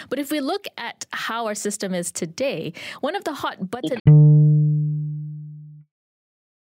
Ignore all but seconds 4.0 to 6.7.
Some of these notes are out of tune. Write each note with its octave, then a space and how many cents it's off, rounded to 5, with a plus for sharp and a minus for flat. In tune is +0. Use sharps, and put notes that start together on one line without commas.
D3 +40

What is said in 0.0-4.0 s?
But if we look at how our system is today, one of the hot button